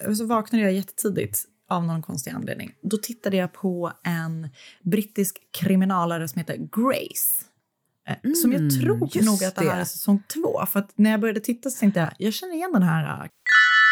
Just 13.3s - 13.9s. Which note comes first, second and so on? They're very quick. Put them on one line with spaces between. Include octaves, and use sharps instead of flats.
B6 A6 F#6 E6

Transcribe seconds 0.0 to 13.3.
så vaknade jag jättetidigt av någon konstig anledning. Då tittade jag på en brittisk kriminalare som heter Grace. Eh, som jag tror Mm, just nog att det här är säsong två. För att när jag började titta så tänkte jag, jag känner igen den här eh,